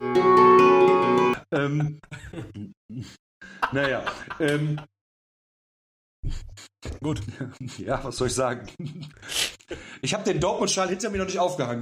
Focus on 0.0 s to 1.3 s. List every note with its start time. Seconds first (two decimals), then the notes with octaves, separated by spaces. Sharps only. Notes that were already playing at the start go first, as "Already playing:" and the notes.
Already playing: B2 G#4
0.15 F#3 F#4
0.37 B2 A4
0.59 C#4 B4
0.80 F#3
0.88 G#4
1.02 B2
1.18 B4